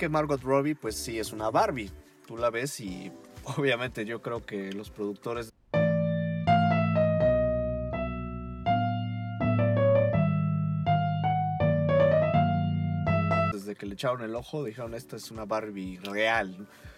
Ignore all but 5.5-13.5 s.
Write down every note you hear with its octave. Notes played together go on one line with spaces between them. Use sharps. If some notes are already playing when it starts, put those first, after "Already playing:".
G#2 E3 A3 D4 D5
G#2 E3 A3 D4 F5
E5
D#5
C2 B2 F#3 D#5
C2 B2 F#3 E5
A2 F#3 B3 D4 F5
A2 F#3 B3 D4 E5
D5
C#5
D5
G#2 D#3 G3 E5
G#2 D#3 G3 F5
F#5
G2 D#3 F#3 A#3 D5
C#5
D5
D#5
E5
G2 D#3 F#3 A#3 F5
G2 E3 G#3 E5
E5